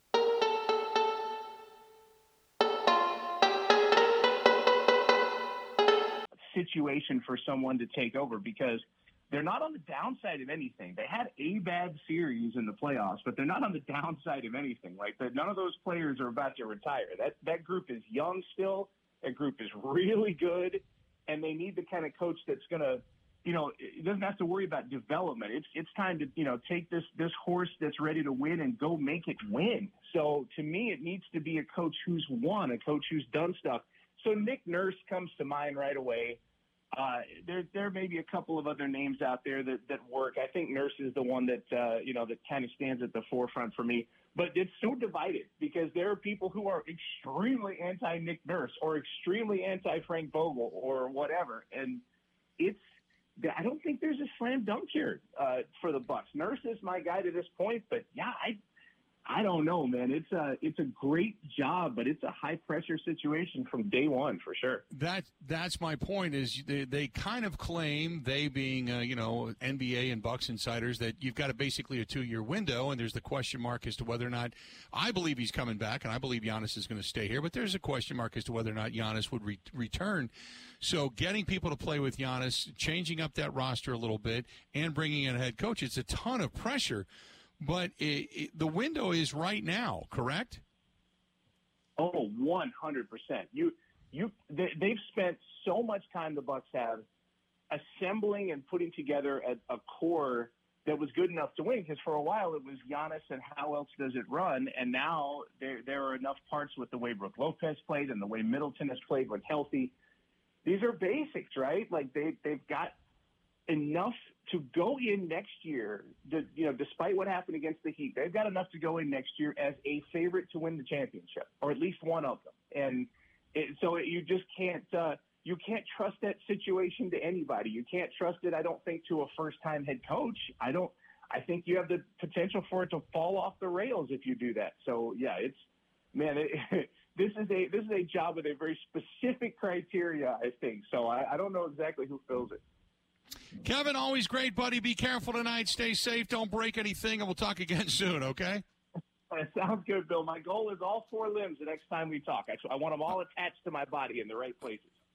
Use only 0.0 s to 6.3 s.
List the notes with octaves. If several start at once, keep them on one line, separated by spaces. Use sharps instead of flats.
A#4
A4
A4
A4
A4
F4
G4
G#4
A4
A#4
B4
B4
B4
B4
B4
G#4
A4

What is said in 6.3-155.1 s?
situation for someone to take over because they're not on the downside of anything. They had a bad series in the playoffs, but they're not on the downside of anything. Like the, none of those players are about to retire. That that group is young still. That group is really good, and they need the kind of coach that's going to, you know, it doesn't have to worry about development. It's it's time to you know take this this horse that's ready to win and go make it win. So to me, it needs to be a coach who's won, a coach who's done stuff. So Nick Nurse comes to mind right away. Uh, there, there may be a couple of other names out there that, that work. I think Nurse is the one that, uh, you know, that kind of stands at the forefront for me. But it's so divided because there are people who are extremely anti Nick Nurse or extremely anti Frank Vogel or whatever. And it's, I don't think there's a slam dunk here uh, for the Bucks. Nurse is my guy to this point, but yeah, I I don't know, man. It's a it's a great job, but it's a high pressure situation from day one for sure. That that's my point. Is they, they kind of claim they being uh, you know NBA and Bucks insiders that you've got a basically a two year window, and there's the question mark as to whether or not I believe he's coming back, and I believe Giannis is going to stay here, but there's a question mark as to whether or not Giannis would re- return. So getting people to play with Giannis, changing up that roster a little bit, and bringing in a head coach, it's a ton of pressure but it, it, the window is right now, correct? Oh, Oh, one hundred percent. You, you, they, they've spent so much time. The Bucks have assembling and putting together a, a core that was good enough to win. Because for a while it was Giannis and how else does it run? And now there there are enough parts with the way Brook Lopez played and the way Middleton has played when healthy. These are basics, right? Like they they've got enough to go in next year, you know, despite what happened against the Heat, they've got enough to go in next year as a favorite to win the championship, or at least one of them. And it, so you just can't uh, you can't trust that situation to anybody. You can't trust it. I don't think to a first time head coach. I don't. I think you have the potential for it to fall off the rails if you do that. So yeah, it's man. It, this is a this is a job with a very specific criteria. I think so. I, I don't know exactly who fills it. Kevin, always great, buddy. Be careful tonight. Stay safe. Don't break anything, and we'll talk again soon, okay? That sounds good, Bill. My goal is all four limbs the next time we talk. I, I want them all attached to my body in the right places.